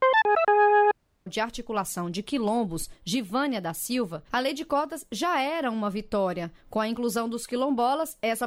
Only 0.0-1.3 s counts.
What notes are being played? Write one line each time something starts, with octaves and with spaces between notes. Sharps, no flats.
C5
A5
G#4
E5
G#4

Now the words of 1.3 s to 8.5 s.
de Articulação de Quilombos, Givânia da Silva, a lei de cotas já era uma vitória. Com a inclusão dos quilombolas, essa